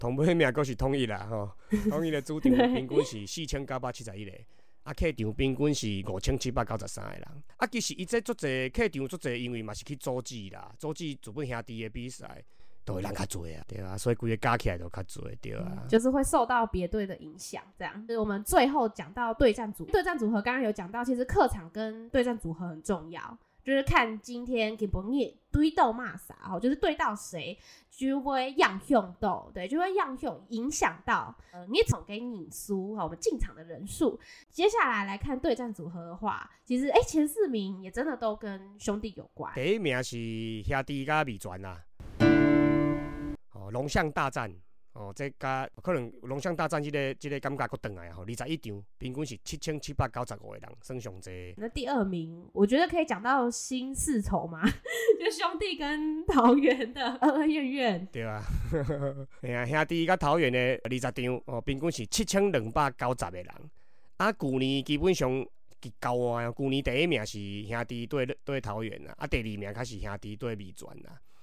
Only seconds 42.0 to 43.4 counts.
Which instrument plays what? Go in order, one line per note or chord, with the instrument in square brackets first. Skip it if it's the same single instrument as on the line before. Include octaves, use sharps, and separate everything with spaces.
[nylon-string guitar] D3 D4 E4